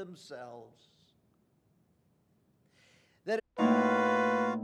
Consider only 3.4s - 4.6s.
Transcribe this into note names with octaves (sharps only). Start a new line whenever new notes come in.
A2 A#3 D#4 F4 F#4 B4 F5